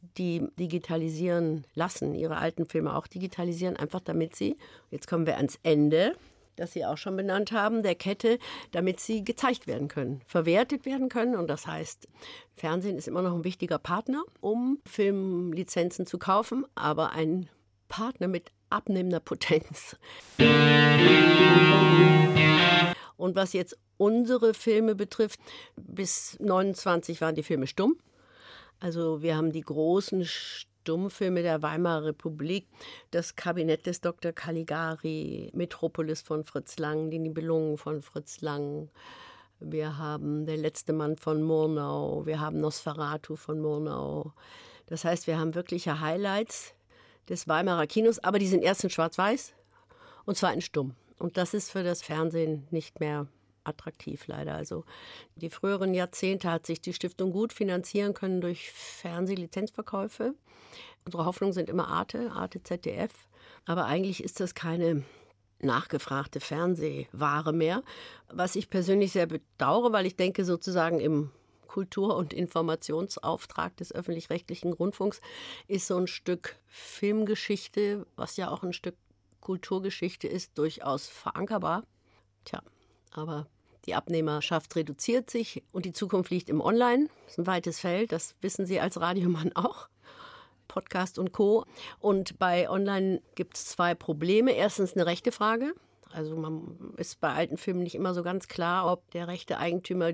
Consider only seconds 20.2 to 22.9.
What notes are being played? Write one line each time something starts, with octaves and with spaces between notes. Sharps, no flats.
D3 A#3
D3 F3
D#3 F#3
F3
F#3
F3
F#3
G3
F#3
F3
F#3
D#3
F3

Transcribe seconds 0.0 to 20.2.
die digitalisieren lassen, ihre alten Filme auch digitalisieren, einfach damit sie, jetzt kommen wir ans Ende, das Sie auch schon benannt haben, der Kette, damit sie gezeigt werden können, verwertet werden können. Und das heißt, Fernsehen ist immer noch ein wichtiger Partner, um Filmlizenzen zu kaufen, aber ein Partner mit abnehmender Potenz.